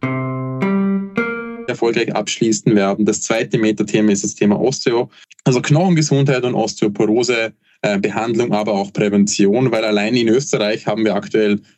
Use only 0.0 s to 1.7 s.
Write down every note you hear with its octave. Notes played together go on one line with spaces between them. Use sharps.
C3
G3
A#3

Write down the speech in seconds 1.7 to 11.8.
erfolgreich abschließen werden. Das zweite Metathema ist das Thema Osteo, also Knochengesundheit und Osteoporose Behandlung, aber auch Prävention, weil allein in Österreich haben wir aktuell